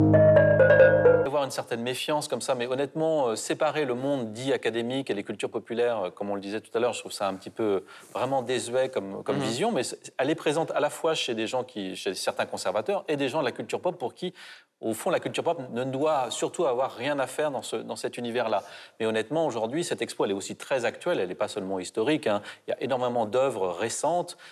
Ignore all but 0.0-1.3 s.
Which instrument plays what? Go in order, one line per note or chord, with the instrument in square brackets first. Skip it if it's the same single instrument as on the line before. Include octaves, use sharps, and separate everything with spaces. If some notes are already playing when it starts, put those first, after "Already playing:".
Already playing: [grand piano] G#1 G#2 D#3
[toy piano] D#5
D5
C5
D5
C5
B4